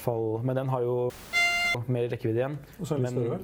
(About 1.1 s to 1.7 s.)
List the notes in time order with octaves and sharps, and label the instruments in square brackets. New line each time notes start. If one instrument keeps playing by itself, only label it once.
[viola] F5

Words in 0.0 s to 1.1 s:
fall, men den har jo